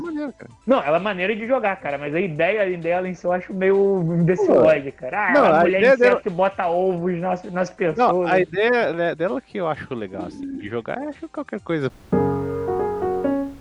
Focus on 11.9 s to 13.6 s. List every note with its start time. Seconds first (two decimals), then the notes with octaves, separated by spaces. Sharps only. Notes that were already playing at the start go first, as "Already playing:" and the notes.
12.12 F#2 C#3 G#4
12.68 F#4
12.79 G#4
13.02 F#4
13.24 C#4